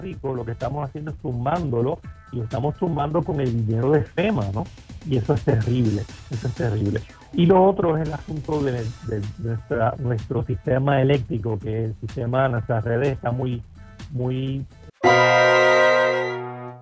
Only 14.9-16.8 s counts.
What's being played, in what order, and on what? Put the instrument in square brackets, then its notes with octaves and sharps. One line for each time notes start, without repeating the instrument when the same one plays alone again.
[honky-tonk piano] B2 F5 B5 [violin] A#4 B6 [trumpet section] C5 [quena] D#5